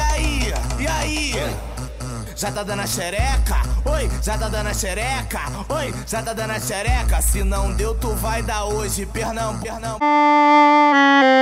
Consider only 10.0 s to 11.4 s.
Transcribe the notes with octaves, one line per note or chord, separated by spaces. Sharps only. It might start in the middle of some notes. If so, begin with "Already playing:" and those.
Already playing: D4
C#4
C4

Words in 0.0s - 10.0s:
aí? E aí? Já tá dando a xereca? Oi, já tá dando a xereca? Oi, já tá dando a xereca? Se não deu, tu vai dar hoje. Pernam, Pernam,